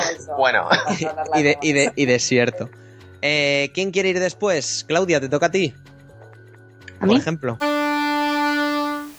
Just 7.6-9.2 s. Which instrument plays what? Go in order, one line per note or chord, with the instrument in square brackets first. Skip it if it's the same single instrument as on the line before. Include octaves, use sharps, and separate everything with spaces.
[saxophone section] D4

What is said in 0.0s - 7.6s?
eso. Bueno, y, de, lágrimas. y, de, y desierto. Eh, ¿Quién quiere ir después? Claudia, te toca a ti. ¿A Por mí? ejemplo.